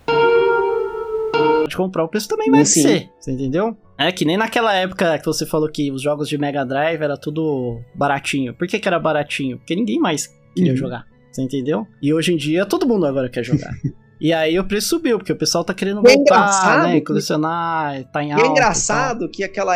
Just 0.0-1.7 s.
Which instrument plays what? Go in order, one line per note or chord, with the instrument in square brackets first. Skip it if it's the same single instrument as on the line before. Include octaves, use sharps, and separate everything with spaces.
[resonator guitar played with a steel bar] A#4
[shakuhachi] F#4
F#4
G4
A#4
A4
A4
[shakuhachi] D#4 [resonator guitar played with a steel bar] A#4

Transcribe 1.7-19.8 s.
de comprar, o preço também vai Sim. descer. Você entendeu? É que nem naquela época que você falou que os jogos de Mega Drive era tudo baratinho. Por que, que era baratinho? Porque ninguém mais queria uhum. jogar. Você entendeu? E hoje em dia todo mundo agora quer jogar. E aí o preço subiu, porque o pessoal tá querendo é voltar, né? Colecionar, tá em alta. E é engraçado que aquela